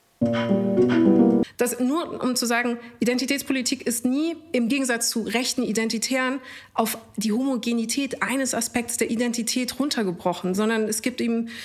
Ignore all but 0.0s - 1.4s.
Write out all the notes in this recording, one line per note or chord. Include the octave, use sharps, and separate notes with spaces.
A#2
G3
B2 F#4
E4
G3 B3
A#3